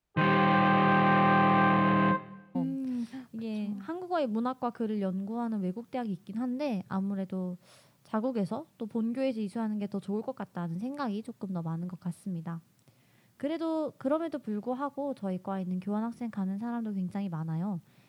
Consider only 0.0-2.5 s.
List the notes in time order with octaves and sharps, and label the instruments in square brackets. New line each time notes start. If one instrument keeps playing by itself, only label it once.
[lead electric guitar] D#3 G3 [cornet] G4 [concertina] C5